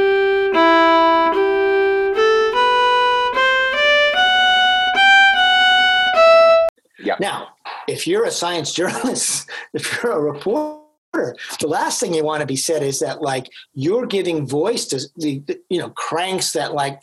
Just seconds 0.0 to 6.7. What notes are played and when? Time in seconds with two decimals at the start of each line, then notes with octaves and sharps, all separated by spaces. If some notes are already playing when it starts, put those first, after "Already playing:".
Already playing: G4
0.54 E4
1.34 G4
2.15 A4
2.55 B4
3.35 C5
3.75 D5
4.15 F#5
4.95 G5
5.35 F#5
6.15 E5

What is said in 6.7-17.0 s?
Yeah. Now, if you're a science journalist, if you're a reporter, the last thing you want to be said is that like you're giving voice to the you know cranks that like